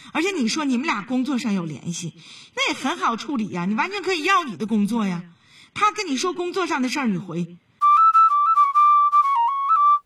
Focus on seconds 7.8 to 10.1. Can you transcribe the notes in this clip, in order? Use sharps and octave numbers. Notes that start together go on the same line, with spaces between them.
D6
E6
E6
D6
E6
D6
C#6
D6
D6
C#6
A#5
C#6
E6
D6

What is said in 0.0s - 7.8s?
而且你说你们俩工作上有联系，那也很好处理呀，你完全可以要你的工作呀。他跟你说工作上的事儿，你回；